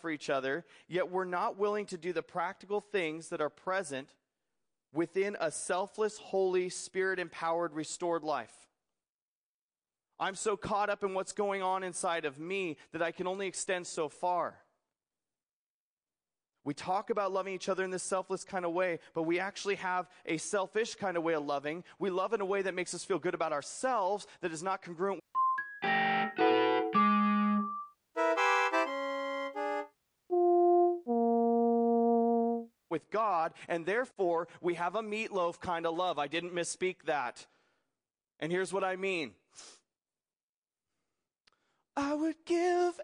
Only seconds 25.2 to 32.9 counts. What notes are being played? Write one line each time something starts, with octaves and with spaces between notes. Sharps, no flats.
C6
G#6
A3 G4 G#6 A#6
E4 F#4 A4 B4 F#5
G#3 D6
E4 A#4 B4 E5
G4 B4 G#5 C6 D6 E6
E4 G4 C5 A5 B5 D6
C#4 C6
D4 G#4
F4
A#3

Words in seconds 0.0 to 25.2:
for each other, yet we're not willing to do the practical things that are present within a selfless, holy, spirit empowered, restored life. I'm so caught up in what's going on inside of me that I can only extend so far. We talk about loving each other in this selfless kind of way, but we actually have a selfish kind of way of loving. We love in a way that makes us feel good about ourselves, that is not congruent